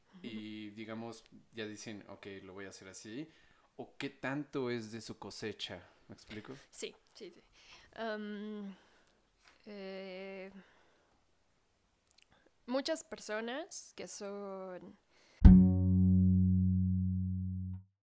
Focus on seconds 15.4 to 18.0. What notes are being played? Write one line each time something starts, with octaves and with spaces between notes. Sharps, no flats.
F#2 F#3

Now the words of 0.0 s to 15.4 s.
Y, digamos, ya dicen, ok, lo voy a hacer así. ¿O qué tanto es de su cosecha? ¿Me explico? Sí, sí, sí. Um, eh muchas personas que son